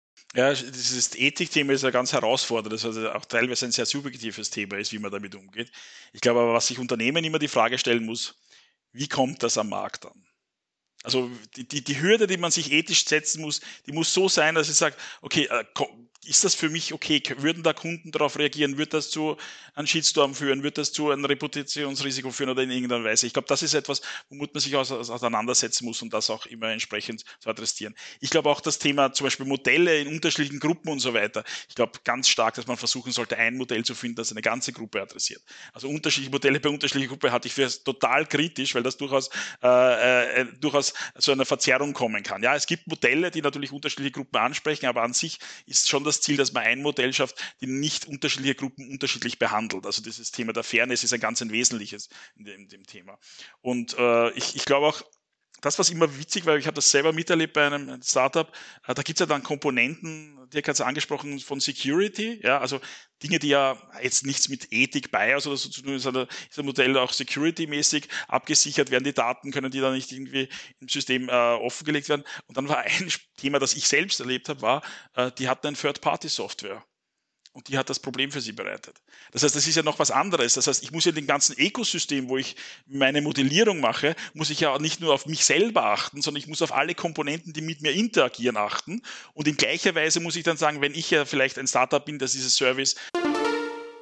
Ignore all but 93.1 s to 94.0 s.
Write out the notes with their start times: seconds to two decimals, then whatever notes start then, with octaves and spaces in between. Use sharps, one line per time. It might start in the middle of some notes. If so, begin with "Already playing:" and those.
93.15 F4
93.25 D4
93.35 A4
93.45 A#4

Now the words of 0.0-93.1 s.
Ja, dieses Ethikthema ist ja ganz herausfordernd, das also auch teilweise ein sehr subjektives Thema ist, wie man damit umgeht. Ich glaube aber, was sich Unternehmen immer die Frage stellen muss, wie kommt das am Markt an? Also die, die, die Hürde, die man sich ethisch setzen muss, die muss so sein, dass ich sage, okay, äh, ist das für mich okay? Würden da Kunden darauf reagieren? Wird das zu einem Shitstorm führen? Wird das zu einem Reputationsrisiko führen oder in irgendeiner Weise? Ich glaube, das ist etwas, womit man sich auseinandersetzen muss und das auch immer entsprechend zu adressieren. Ich glaube auch das Thema zum Beispiel Modelle in unterschiedlichen Gruppen und so weiter. Ich glaube ganz stark, dass man versuchen sollte, ein Modell zu finden, das eine ganze Gruppe adressiert. Also unterschiedliche Modelle bei unterschiedlichen Gruppen hatte ich für total kritisch, weil das durchaus, äh, äh, durchaus zu einer Verzerrung kommen kann. Ja, es gibt Modelle, die natürlich unterschiedliche Gruppen ansprechen, aber an sich ist schon das Ziel, dass man ein Modell schafft, die nicht unterschiedliche Gruppen unterschiedlich behandelt. Also dieses Thema der Fairness ist ein ganz ein wesentliches in dem, in dem Thema. Und äh, ich, ich glaube auch, das, was immer witzig war, ich habe das selber miterlebt bei einem Startup, äh, da gibt's ja dann Komponenten, Dirk hat es angesprochen, von Security, ja, also Dinge, die ja jetzt nichts mit Ethik, Bias oder so zu tun haben, ist ein Modell auch security-mäßig abgesichert, werden die Daten, können die dann nicht irgendwie im System äh, offengelegt werden. Und dann war ein Thema, das ich selbst erlebt habe, war, äh, die hatten ein Third-Party-Software. Und die hat das Problem für sie bereitet. Das heißt, das ist ja noch was anderes. Das heißt, ich muss ja den ganzen Ökosystem, wo ich meine Modellierung mache, muss ich ja nicht nur auf mich selber achten, sondern ich muss auf alle Komponenten, die mit mir interagieren, achten. Und in gleicher Weise muss ich dann sagen, wenn ich ja vielleicht ein Startup bin, das dieses Service